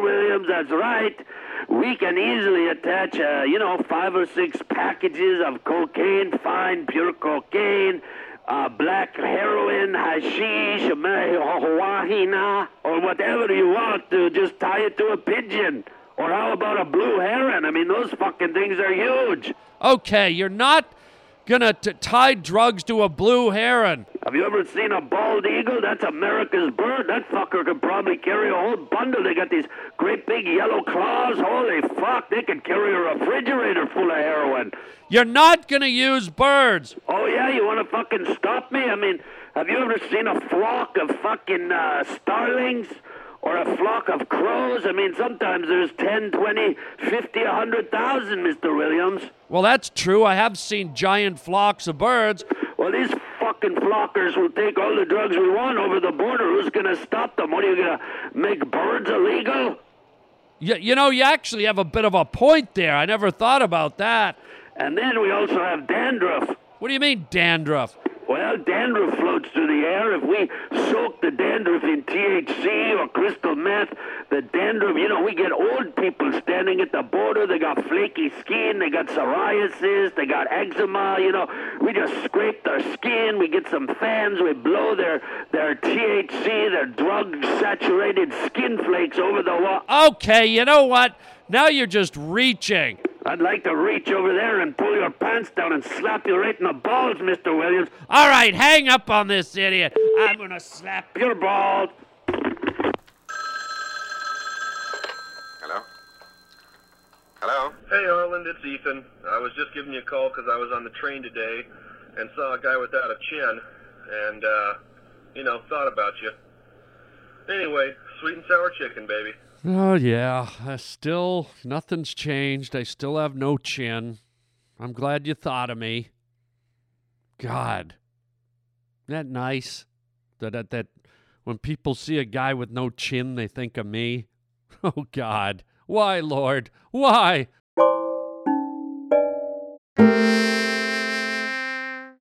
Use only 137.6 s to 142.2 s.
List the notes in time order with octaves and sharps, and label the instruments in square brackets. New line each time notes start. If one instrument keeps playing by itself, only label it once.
[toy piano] E4 C5 D5 G#5 C6 D6
C#4 D#4
D4 B4 D5 D#5 G#5
[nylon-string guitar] A3 G4 A#4 [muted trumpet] C4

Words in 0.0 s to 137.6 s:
Williams. That's right. We can easily attach, uh, you know, five or six packages of cocaine, fine, pure cocaine, uh, black heroin, hashish, marijuana, or whatever you want to just tie it to a pigeon. Or how about a blue heron? I mean, those fucking things are huge. Okay, you're not gonna t- tie drugs to a blue heron. Have you ever seen a bald eagle? That's America's bird. That fucker could probably carry a whole bundle. They got these great big yellow claws. Holy fuck, they could carry a refrigerator full of heroin. You're not gonna use birds. Oh, yeah, you want to fucking stop me? I mean, have you ever seen a flock of fucking uh, starlings? Or a flock of crows? I mean, sometimes there's 10, 20, 50, 100,000, Mr. Williams. Well, that's true. I have seen giant flocks of birds. Well, these fucking flockers will take all the drugs we want over the border. Who's going to stop them? What are you going to make birds illegal? You, you know, you actually have a bit of a point there. I never thought about that. And then we also have dandruff. What do you mean, dandruff? Well, dandruff floats through the air. If we soak the dandruff in THC or crystal meth, the dandruff, you know, we get old people standing at the border. They got flaky skin, they got psoriasis, they got eczema, you know. We just scrape their skin, we get some fans, we blow their, their THC, their drug saturated skin flakes over the wall. Okay, you know what? Now you're just reaching. I'd like to reach over there and pull your pants down and slap you right in the balls, Mr. Williams. All right, hang up on this idiot. I'm gonna slap your balls. Hello? Hello? Hey, Arland, it's Ethan. I was just giving you a call because I was on the train today and saw a guy without a chin and, uh, you know, thought about you. Anyway, sweet and sour chicken, baby. Oh, yeah. I still, nothing's changed. I still have no chin. I'm glad you thought of me. God. Isn't that nice? That, that, that when people see a guy with no chin, they think of me. Oh, God. Why, Lord? Why?